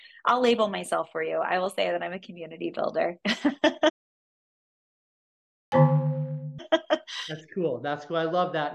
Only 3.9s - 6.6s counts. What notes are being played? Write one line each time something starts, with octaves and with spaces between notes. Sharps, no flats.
D3 D#3 B3 C5 G#5